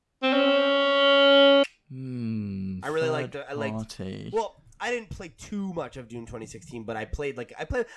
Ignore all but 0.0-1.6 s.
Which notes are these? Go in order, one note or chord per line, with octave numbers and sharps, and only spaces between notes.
C4
C#4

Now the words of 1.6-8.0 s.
Hmm. I really liked it. I liked- party. well, I didn't play too much of Doom 2016, but I played like I played,